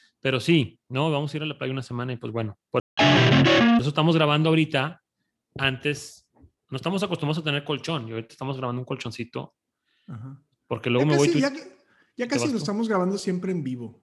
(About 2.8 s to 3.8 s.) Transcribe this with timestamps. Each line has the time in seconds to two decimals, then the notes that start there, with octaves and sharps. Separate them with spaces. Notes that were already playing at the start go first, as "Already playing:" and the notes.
2.99 C#3 F#3 G#3 D4 E5 G#5
3.16 B2 E3 E4 G4
3.31 C#3 A3 C4
3.46 E4 F#4 C#5 D5
3.61 A#3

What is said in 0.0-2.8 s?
pero sí, no, vamos a ir a la playa una semana y pues bueno, por